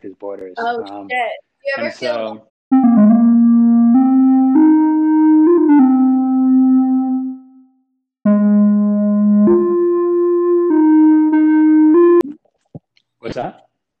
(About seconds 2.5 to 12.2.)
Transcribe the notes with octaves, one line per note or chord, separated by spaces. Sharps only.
C4
A#3
G#3
A#3
C4
D#4
F4
D#4
D4
C4
G#3
F4
D#4
D#4
F4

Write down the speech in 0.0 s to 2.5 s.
Cuz borders. Oh um, shit. Do you ever feel?